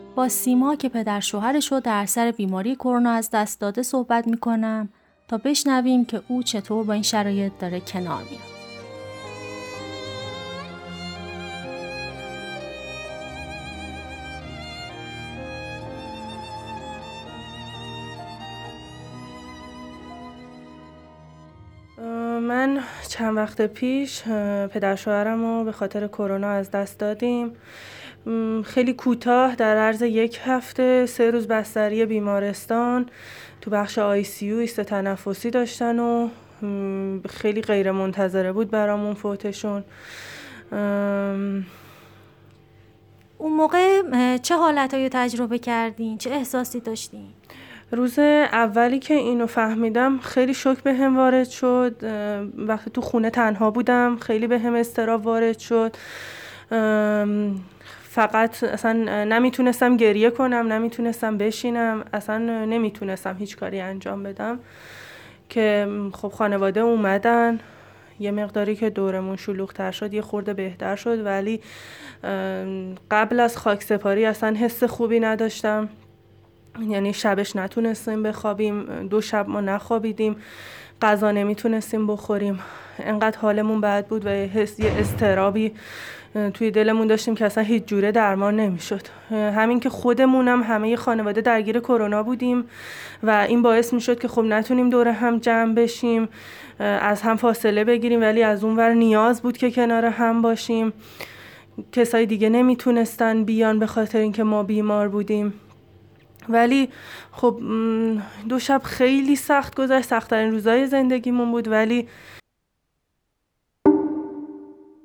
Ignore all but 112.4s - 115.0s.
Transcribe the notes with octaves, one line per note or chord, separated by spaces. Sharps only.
D4 D#4 G4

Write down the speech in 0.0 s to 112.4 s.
با سیما که پدر شوهرش رو در سر بیماری کرونا از دست داده صحبت می‌کنم تا بشنویم که او چطور با این شرایط داره کنار میاد. چند وقت پیش پدر شوهرم رو به خاطر کرونا از دست دادیم خیلی کوتاه در عرض یک هفته سه روز بستری بیمارستان تو بخش آی سی ایست تنفسی داشتن و خیلی غیر منتظره بود برامون فوتشون اون موقع چه حالت تجربه کردین؟ چه احساسی داشتین؟ روز اولی که اینو فهمیدم خیلی شک به هم وارد شد وقتی تو خونه تنها بودم خیلی به هم استراب وارد شد. فقط اصلا نمی‌تونستم گریه کنم نمی‌تونستم بشینم اصلا نمی‌تونستم هیچ کاری انجام بدم که خب خانواده اومدن. یه مقداری که دورمون شلوغتر شد یه خورده بهتر شد ولی قبل از خاک سپاری اصلا حس خوبی نداشتم. یعنی شبش نتونستیم بخوابیم دو شب ما نخوابیدیم غذا نمی‌تونستیم بخوریم. انقدر حالمون بد بود و حس یه استرابی توی دلمون داشتیم که اصلا هیچ جوره درمان نمی‌شد. همین که خودمونم همه خانواده درگیر کرونا بودیم و این باعث می‌شد که خب نتونیم دور هم جمع بشیم از هم فاصله بگیریم ولی از اونور نیاز بود که کنار هم باشیم. کسای دیگه نمی‌تونستن بیان به خاطر اینکه ما بیمار بودیم. ولی خب دو شب خیلی سخت گذشت. سختترین روزای زندگیمون بود ولی